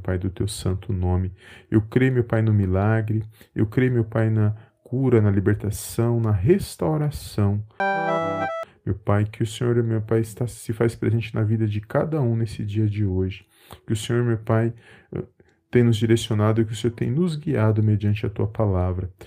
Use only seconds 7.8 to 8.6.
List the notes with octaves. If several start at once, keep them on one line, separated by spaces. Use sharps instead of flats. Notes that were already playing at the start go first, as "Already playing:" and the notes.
Already playing: G3 G5
E3
E5
G2
G5
E5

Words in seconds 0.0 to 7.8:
Pai, do teu santo nome. Eu creio, meu Pai, no milagre, eu creio, meu Pai, na cura, na libertação, na restauração.